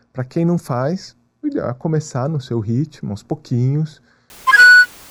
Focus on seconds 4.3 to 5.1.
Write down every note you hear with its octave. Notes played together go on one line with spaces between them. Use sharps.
C6
G#6
F#6